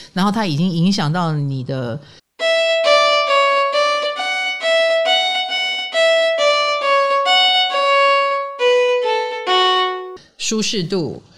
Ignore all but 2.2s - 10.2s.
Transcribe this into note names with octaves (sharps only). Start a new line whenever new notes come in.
E5
D5
C#5
D5
F#5
E5
F#5
F#5
E5
D5
C#5
F#5
C#5
B4
A4
F#4